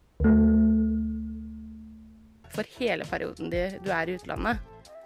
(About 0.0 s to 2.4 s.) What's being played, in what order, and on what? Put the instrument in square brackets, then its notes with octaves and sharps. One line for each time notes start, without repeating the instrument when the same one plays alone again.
[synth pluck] D2 A3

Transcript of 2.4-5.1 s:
for hele perioden du er i utlandet.